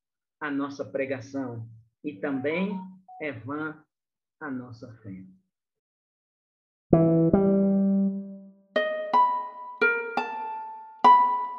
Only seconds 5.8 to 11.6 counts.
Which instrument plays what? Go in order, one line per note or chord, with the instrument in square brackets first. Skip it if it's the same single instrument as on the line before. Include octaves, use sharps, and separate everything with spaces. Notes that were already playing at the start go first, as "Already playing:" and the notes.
[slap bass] E3
G3
[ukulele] D#5
B5
A#4
A5
B5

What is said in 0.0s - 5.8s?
a nossa pregação e também é vã a nossa fé.